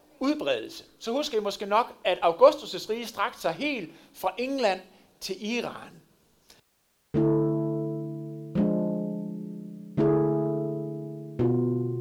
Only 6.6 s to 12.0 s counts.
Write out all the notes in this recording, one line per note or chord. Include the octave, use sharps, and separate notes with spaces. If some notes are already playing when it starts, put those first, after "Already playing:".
D3 A3 E4 A4
F3 G#3 D4
D3 A3 E4 G#4
B2 B3 F4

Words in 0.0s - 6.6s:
udbredelse, så husker I måske nok, at Augustus' rige strakte sig helt fra England til Iran.